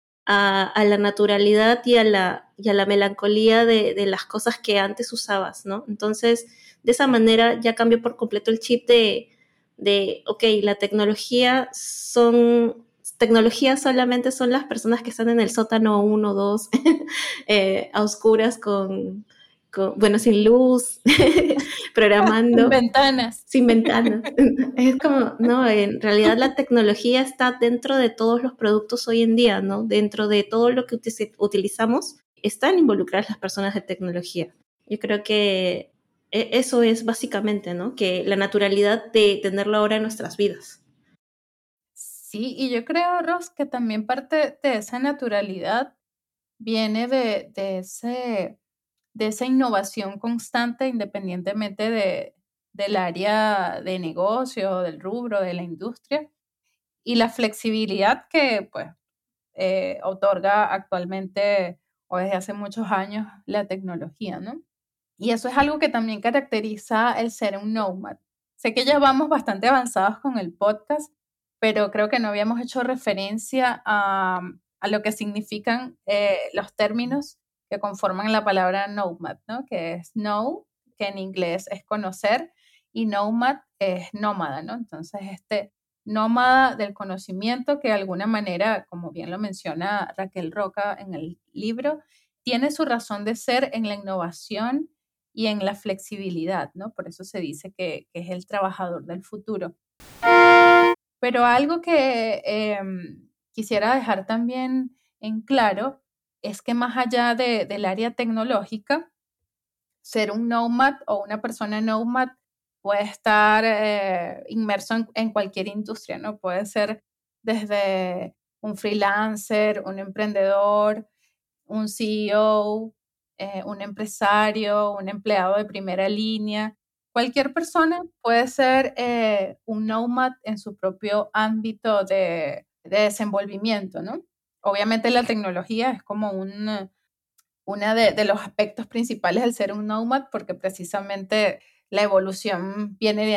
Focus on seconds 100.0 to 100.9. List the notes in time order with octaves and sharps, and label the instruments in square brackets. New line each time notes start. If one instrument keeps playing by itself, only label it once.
[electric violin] F4 A#4 [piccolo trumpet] F5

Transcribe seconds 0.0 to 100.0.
a, la naturalidad y a la, y a la melancolía de, de las cosas que antes usabas, ¿no? Entonces, de esa manera ya cambió por completo el chip de, de ok, la tecnología son, tecnología solamente son las personas que están en el sótano 1 o 2, a oscuras con, bueno, sin luz, programando. Sin ventanas. Sin ventanas. Es como, no, en realidad la tecnología está dentro de todos los productos hoy en día, ¿no? Dentro de todo lo que utilizamos, están involucradas las personas de tecnología. Yo creo que eso es básicamente, ¿no? Que la naturalidad de tenerlo ahora en nuestras vidas. Sí, y yo creo, Ross, que también parte de esa naturalidad viene de, ese, de esa innovación constante independientemente de, del área de negocio, del rubro, de la industria, y la flexibilidad que pues eh, otorga actualmente o desde hace muchos años la tecnología, ¿no? Y eso es algo que también caracteriza el ser un nomad. Sé que ya vamos bastante avanzados con el podcast, pero creo que no habíamos hecho referencia a, a lo que significan eh, los términos que conforman la palabra nomad, ¿no? Que es know, que en inglés es conocer, y nomad es nómada, ¿no? Entonces, este nómada del conocimiento que de alguna manera, como bien lo menciona Raquel Roca en el libro, tiene su razón de ser en la innovación y en la flexibilidad, ¿no? Por eso se dice que, es el trabajador del futuro.